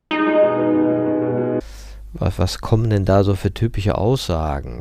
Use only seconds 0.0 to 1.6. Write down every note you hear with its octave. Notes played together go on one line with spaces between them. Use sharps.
G#3 D#4
G#3
B2
B3
B2
G#3
B2
B2
G#3